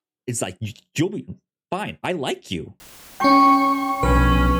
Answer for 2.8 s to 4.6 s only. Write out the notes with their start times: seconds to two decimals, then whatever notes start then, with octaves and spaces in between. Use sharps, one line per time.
3.20 C#4 G5 C#6
4.03 B1 F3 C#4 B4